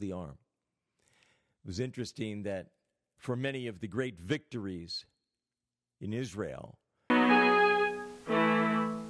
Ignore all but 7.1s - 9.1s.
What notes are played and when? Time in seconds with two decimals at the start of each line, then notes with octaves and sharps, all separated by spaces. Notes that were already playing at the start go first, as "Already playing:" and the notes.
Already playing: F#3 B3 D#4
7.29 G#4 G#5
8.28 E3 A3 E4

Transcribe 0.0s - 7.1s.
the arm. It was interesting that for many of the great victories in Israel,